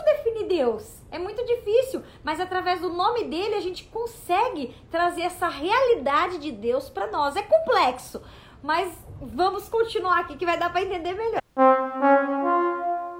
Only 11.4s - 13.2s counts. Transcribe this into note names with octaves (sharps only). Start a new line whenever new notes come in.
C4
C#4
F4